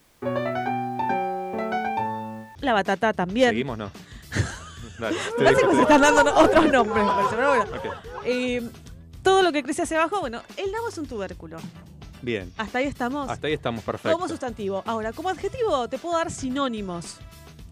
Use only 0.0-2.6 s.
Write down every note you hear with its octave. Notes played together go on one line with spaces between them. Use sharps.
B2 C#5
D5
E5
F#5
B2 G5
A5
F#3 G5
A3
E5
F#5
G5
A2 A5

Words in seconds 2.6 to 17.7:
La batata también. ¿Seguimos? No. Dale. Parece que se están dando otros nombres, pero bueno. Eh, todo lo que crece hacia abajo, bueno, el nabo es un tubérculo. Bien. Hasta ahí estamos. Hasta ahí estamos perfectos. como sustantivo. Ahora, como adjetivo, te puedo dar sinónimos.